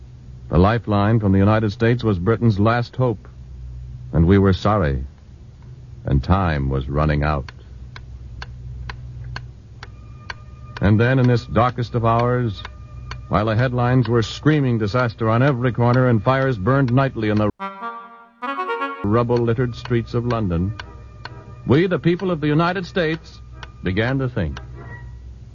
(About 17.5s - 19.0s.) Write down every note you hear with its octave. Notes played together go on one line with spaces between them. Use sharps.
G3
A#3
B3
C#4
F#4
A#4
C#4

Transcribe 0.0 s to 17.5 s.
The lifeline from the United States was Britain's last hope. And we were sorry. And time was running out. And then, in this darkest of hours, while the headlines were screaming disaster on every corner and fires burned nightly in the